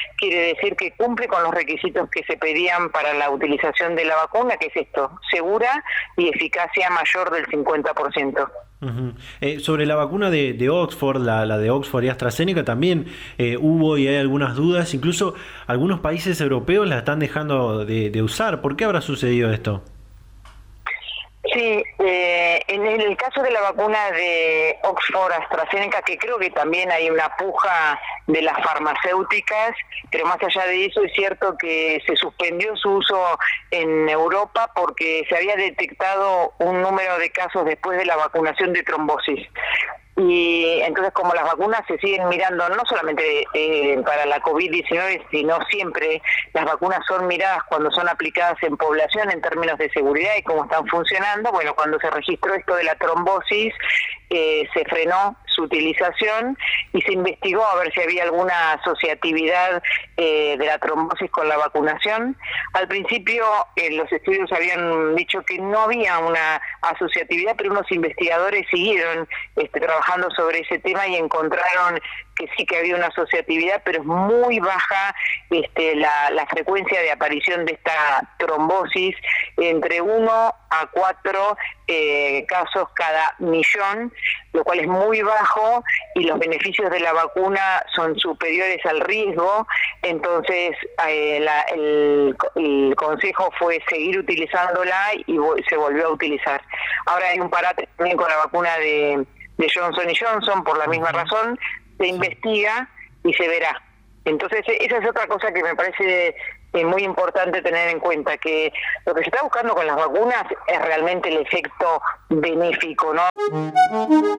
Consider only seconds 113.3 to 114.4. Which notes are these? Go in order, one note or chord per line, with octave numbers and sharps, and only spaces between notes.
G#4
D#3
F#5
A3
D#4
G#4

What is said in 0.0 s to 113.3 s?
quiere decir que cumple con los requisitos que se pedían para la utilización de la vacuna, que es esto, segura y eficacia mayor del 50%. Eh, sobre la vacuna de, Oxford, la, de Oxford y AstraZeneca, también eh, hubo y hay algunas dudas. Incluso algunos países europeos la están dejando de usar. ¿Por qué habrá sucedido esto? Sí, eh, en el caso de la vacuna de Oxford AstraZeneca, que creo que también hay una puja de las farmacéuticas, pero más allá de eso es cierto que se suspendió su uso en Europa porque se había detectado un número de casos después de la vacunación de trombosis y entonces como las vacunas se siguen mirando no solamente eh, para la COVID-19, sino siempre las vacunas son miradas cuando son aplicadas en población en términos de seguridad y cómo están funcionando, bueno, cuando se registró esto de la trombosis, eh, se frenó su utilización y se investigó a ver si había alguna asociatividad eh, de la trombosis con la vacunación. Al principio los estudios habían dicho que no había una asociatividad, pero unos investigadores siguieron este, trabajando sobre ese tema y encontraron que sí que había una asociatividad, pero es muy baja este, la, frecuencia de aparición de esta trombosis, entre 1 a 4 eh, casos cada millón, lo cual es muy bajo y los beneficios de la vacuna son superiores al riesgo, entonces eh, el, el, consejo fue seguir utilizándola y se volvió a utilizar. Ahora hay un parate también con la vacuna de de Johnson y Johnson por la misma razón, se investiga y se verá. Entonces, esa es otra cosa que me parece eh, muy importante tener en cuenta, que lo que se está buscando con las vacunas es realmente el efecto benéfico, ¿no?